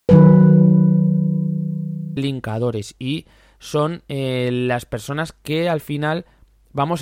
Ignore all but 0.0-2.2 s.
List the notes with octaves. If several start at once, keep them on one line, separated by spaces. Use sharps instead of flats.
D#3 F#3 B4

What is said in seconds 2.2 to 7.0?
linkadores y son eh, las personas que al final vamos